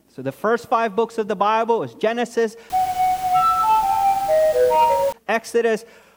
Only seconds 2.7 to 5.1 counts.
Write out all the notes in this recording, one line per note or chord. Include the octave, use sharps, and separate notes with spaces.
F#5
F#5
E6
A5
G5
D#5
B4
A#5
C#5